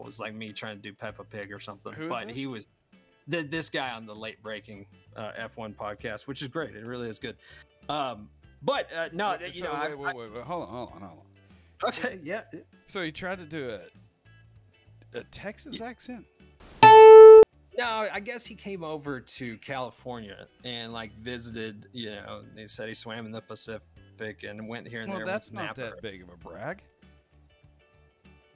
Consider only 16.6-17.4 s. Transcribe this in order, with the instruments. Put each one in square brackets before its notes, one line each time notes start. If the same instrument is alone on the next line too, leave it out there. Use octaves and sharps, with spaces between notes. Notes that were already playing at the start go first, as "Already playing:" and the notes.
[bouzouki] A4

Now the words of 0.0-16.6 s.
It was like me trying to do Peppa Pig or something. Who but he was the, this guy on the late breaking uh, F1 podcast, which is great. It really is good. Um, but uh, no, Wait, you so know, I, wait, wait, wait, wait, hold on, hold on, hold on. Okay, yeah. So he tried to do a a Texas accent.